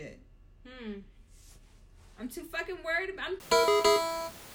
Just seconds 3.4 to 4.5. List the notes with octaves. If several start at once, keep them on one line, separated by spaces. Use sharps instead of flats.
E4 A#4
G#4
E4 G#4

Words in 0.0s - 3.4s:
it. Hmm. I'm too fucking worried. About, I'm